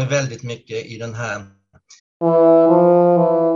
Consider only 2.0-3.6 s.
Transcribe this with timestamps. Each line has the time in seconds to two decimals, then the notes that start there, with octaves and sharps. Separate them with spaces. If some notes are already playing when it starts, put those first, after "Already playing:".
2.22 E3
2.69 F3
3.17 E3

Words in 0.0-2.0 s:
det väldigt mycket i den här